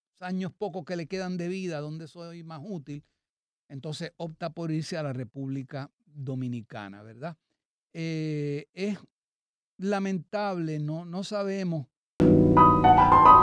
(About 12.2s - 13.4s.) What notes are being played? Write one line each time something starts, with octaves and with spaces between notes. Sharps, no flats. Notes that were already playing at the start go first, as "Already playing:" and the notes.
Already playing: G2 D#3 F#3 B3 E4
B5 D#6
F#5 A5
G5 B5
A5 C6
B5 D#6